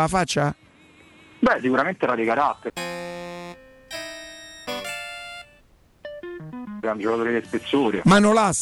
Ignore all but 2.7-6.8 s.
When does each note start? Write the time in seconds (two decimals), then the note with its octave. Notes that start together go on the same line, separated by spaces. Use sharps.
2.77 F3 C4 F#5 G#5
3.91 D#4 E4 G5 A#6
4.67 G2 B3 D4 C#6
4.85 D5 F5 F#5 A5
6.05 D5
6.23 F4
6.40 D#3
6.53 B3
6.67 G#3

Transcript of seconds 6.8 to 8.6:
era un giocatore di spessore. Manolas?